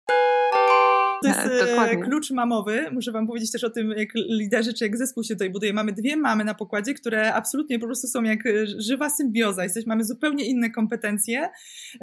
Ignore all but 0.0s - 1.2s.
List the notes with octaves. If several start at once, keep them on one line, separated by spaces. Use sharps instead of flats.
B4 G#5 F#6
G4 B4 A5
C6 D7